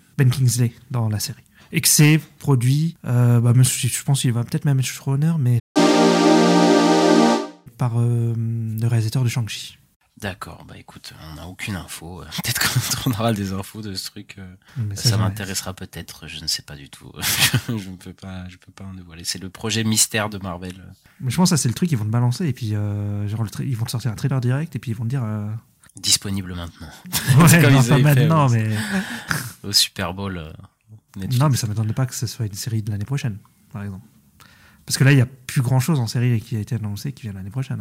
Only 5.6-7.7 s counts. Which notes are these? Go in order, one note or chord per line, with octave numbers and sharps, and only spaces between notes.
F3 A#3 D4 D#4 G4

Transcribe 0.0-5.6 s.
Ben Kingsley dans la série. Et que c'est produit, euh, bah, je pense qu'il va peut-être même être showrunner, mais